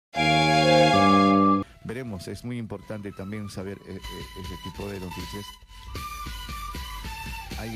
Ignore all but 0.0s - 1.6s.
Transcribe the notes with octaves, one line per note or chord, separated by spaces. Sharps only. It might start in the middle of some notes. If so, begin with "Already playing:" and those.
D#2 C#5 F5 G#5 D7
C5
G2 D6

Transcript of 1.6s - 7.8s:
Veremos, es muy importante también saber eh, ese tipo de noticias. Ahí